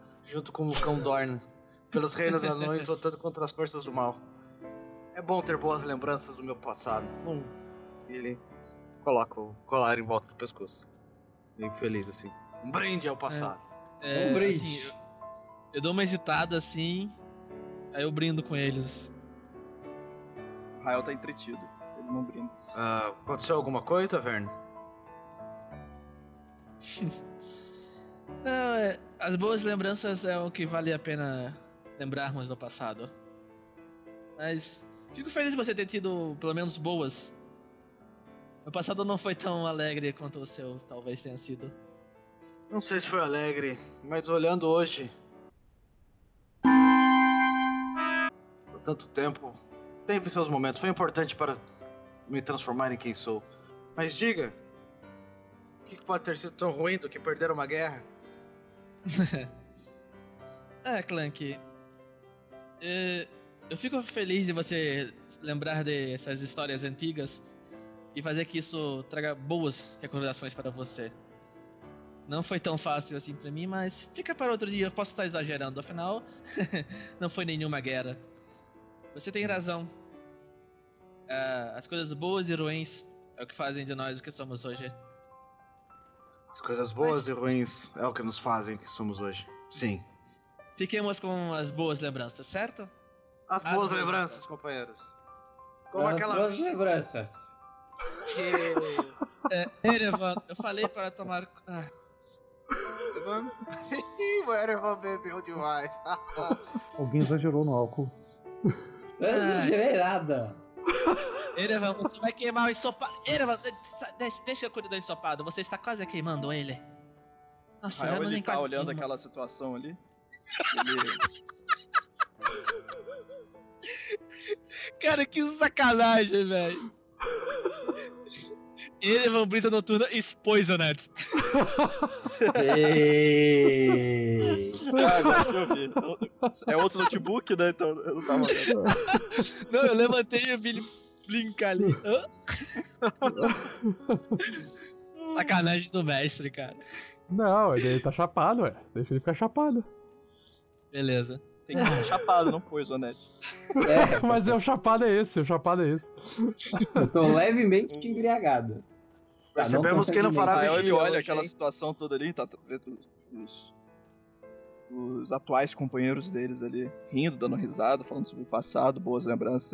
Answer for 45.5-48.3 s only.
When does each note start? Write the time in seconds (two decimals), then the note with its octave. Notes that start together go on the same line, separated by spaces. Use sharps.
46.65 C4 G5 B5 C6 A6
47.96 D#4 E4